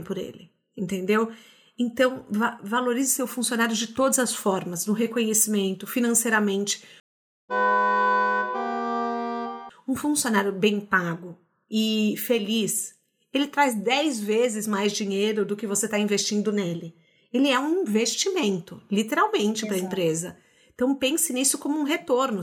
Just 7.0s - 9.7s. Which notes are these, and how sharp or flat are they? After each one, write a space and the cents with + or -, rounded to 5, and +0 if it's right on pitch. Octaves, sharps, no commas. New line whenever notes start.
G#3 -15 F#4 +0 B4 +25
A#3 +20 G4 +5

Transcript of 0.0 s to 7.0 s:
por ele, entendeu? Então, va valorize seu funcionário de todas as formas, no reconhecimento, financeiramente.